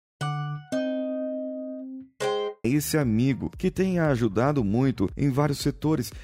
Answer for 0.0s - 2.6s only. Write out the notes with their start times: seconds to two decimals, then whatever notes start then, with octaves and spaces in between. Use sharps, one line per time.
0.21 D3 F#5 D6
0.72 C4 D#4
2.20 G#3 C5 G5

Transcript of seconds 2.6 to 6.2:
esse amigo que tem ajudado muito em vários setores.